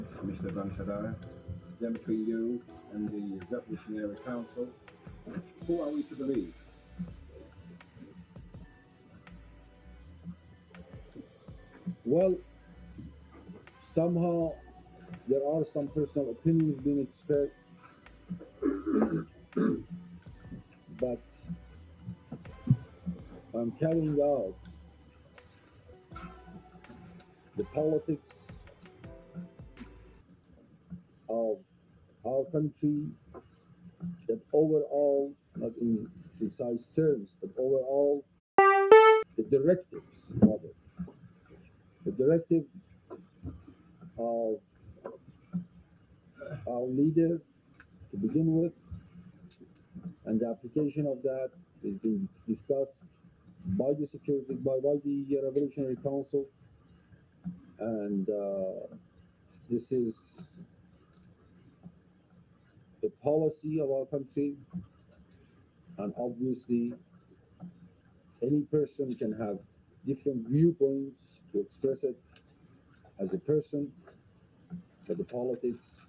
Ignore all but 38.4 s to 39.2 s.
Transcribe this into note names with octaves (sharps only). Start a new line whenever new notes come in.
G4
A4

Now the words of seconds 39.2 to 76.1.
the directives. The directive of our leader to begin with, and the application of that is being discussed by the security by, by the Revolutionary Council, and uh, this is the policy of our country, and obviously, any person can have different viewpoints to express it as a person, but the politics